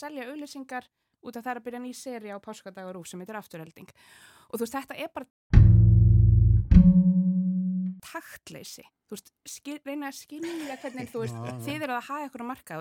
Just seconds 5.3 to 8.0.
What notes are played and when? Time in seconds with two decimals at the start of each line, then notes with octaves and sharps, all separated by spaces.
5.53 A1 F2
6.71 F3 F#3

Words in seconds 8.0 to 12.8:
taktleysi. Þú veist, skil, reyna að skilja hvernig þú veist, þið eru að hafa eitthvað að marka